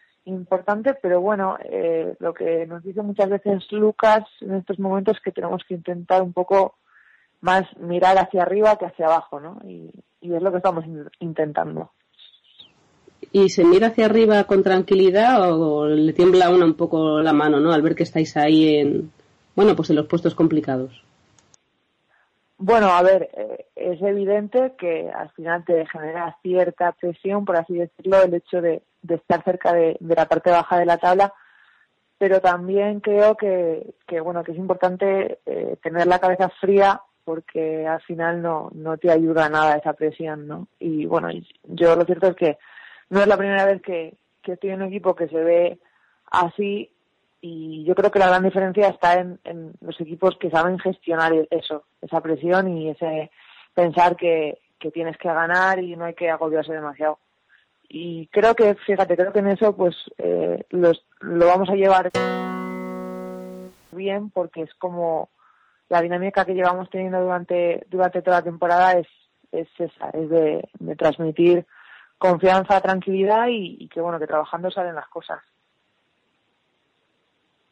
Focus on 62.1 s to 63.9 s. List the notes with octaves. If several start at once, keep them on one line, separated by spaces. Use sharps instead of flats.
F#3 B3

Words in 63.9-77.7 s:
bien porque es como la dinámica que llevamos teniendo durante, durante toda la temporada es, es esa, es de, de transmitir confianza, tranquilidad y, y que bueno, que trabajando salen las cosas.